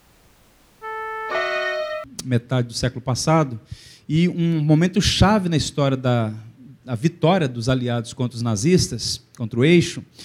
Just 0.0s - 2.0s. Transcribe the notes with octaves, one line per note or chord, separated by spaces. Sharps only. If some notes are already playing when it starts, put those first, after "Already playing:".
A4
F#4 D#5 E5 D6